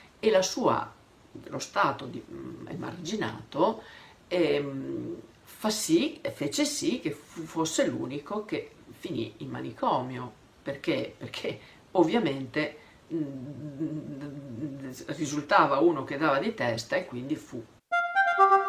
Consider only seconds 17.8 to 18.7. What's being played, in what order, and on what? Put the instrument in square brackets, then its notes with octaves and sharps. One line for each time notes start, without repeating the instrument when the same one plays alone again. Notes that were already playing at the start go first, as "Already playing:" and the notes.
[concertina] F5
G5
F5
G4
G4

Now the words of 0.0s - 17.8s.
E la sua, lo stato di, mh, mm, emarginato ehm, sì, fece sì che fosse l'unico che finì in manicomio. Perché? Perché ovviamente mh, mm, risultava uno che dava di testa e quindi fu